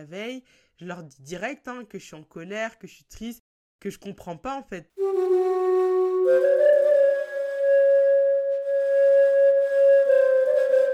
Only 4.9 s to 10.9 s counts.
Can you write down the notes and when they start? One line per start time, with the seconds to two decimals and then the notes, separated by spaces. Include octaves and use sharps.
4.98 G4
5.14 F#4
5.30 F#4
6.26 C5
6.42 C#5
6.58 D5
6.73 C#5
6.83 D5
6.92 C#5
8.64 C#5
9.59 C#5
10.07 C5
10.47 D5
10.55 C#5
10.71 C5